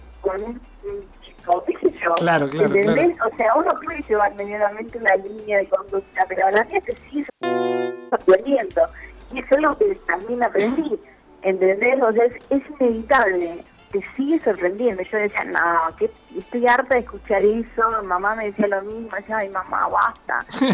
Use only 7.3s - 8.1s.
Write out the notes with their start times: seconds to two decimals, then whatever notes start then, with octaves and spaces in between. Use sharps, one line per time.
7.43 B2 F4